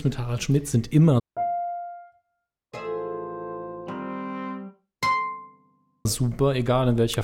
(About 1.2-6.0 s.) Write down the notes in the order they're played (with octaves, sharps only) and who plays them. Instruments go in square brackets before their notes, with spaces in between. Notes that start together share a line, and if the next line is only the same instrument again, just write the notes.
[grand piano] F5
[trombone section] A1 F3 C5 [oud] G#4 A4 E5
[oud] D#3 [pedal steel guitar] G3 [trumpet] C4
[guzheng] C6